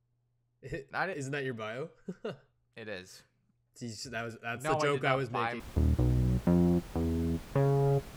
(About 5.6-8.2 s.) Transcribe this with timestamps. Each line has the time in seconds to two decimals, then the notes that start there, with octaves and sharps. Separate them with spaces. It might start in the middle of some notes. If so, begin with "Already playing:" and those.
5.76 D#1
5.98 B1
6.47 F2
6.96 E2
7.55 C#3